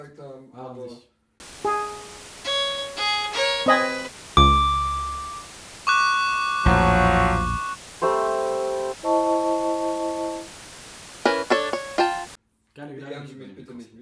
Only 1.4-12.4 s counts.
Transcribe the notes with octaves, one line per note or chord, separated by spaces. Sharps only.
G#4
C#5
G#4
A#4 C#5
C4 B4 D#5 G#5
C#2 D6
C#6 D6 F#6
A#1 E2 A2 F3 F#3
G3 A3 C4 C5
E4 C5 D#5 A5 C#6
E3 C#4 A#4 B4
D4 A4 C#5
C#5
F4 G5 A5